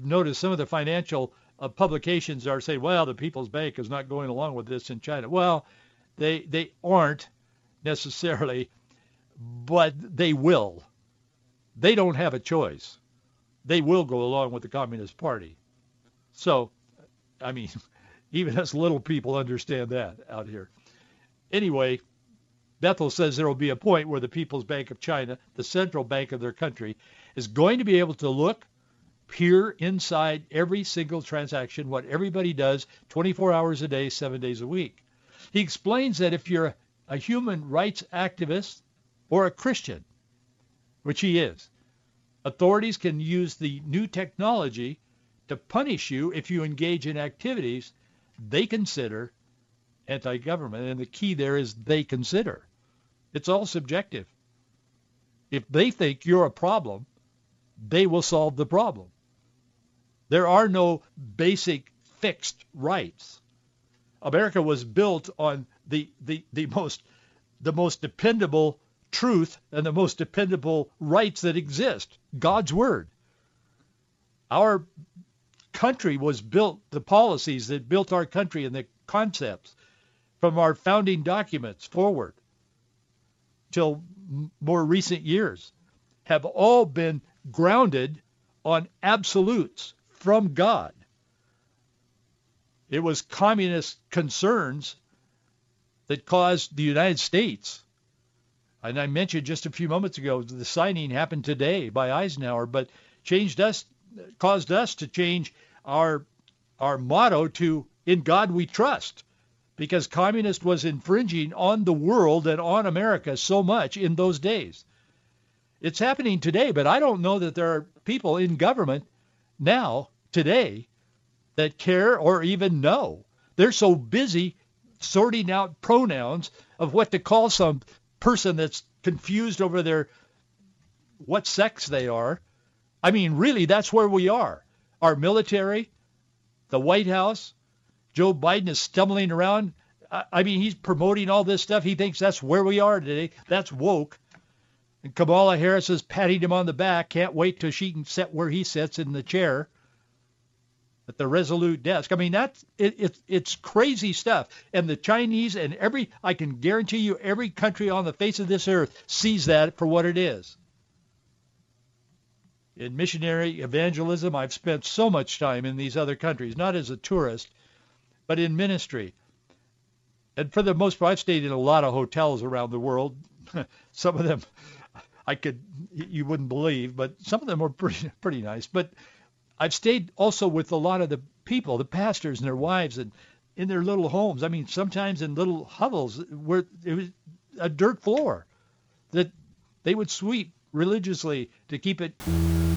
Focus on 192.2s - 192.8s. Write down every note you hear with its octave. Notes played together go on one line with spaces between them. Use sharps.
E2